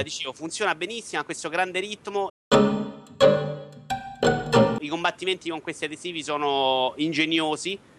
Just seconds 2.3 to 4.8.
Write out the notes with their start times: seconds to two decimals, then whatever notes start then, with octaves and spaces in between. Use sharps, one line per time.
2.52 C#3 G#3 A3 D#4 G4 A4
3.21 G2 D3 C4 C#5
3.90 G5
4.23 A#1 D#3 F#5
4.53 A1 A2 A3 G4 A#4 A5